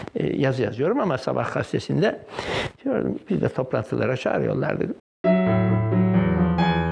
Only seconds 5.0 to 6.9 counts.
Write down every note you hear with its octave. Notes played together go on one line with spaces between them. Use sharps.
F#3 E5
A2
A2
F#3
E2
F3
E2 G#5